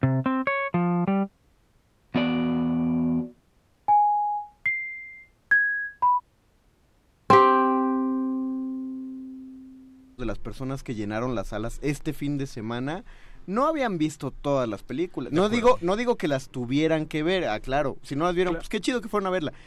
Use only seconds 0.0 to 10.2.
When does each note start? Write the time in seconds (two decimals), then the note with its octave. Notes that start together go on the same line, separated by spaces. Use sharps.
0.03 C3
0.26 C4
0.47 C#5
0.74 F3
1.07 G3
2.15 E2 B3 F#4 D5
3.88 G#5
4.66 C7
5.51 G#6
6.02 B5
7.30 C4 G4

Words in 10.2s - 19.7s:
de las personas que llenaron las salas este fin de semana no habían visto todas las películas. No digo, no digo que las tuvieran que ver, ah, claro, si no las vieron, Claro. pues qué chido que fueron a verla.